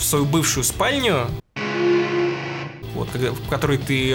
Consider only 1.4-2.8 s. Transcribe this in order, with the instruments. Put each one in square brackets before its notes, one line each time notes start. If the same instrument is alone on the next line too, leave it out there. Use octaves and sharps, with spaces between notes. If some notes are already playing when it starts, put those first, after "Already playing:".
[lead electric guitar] C#3 E3 [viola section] G#3 F4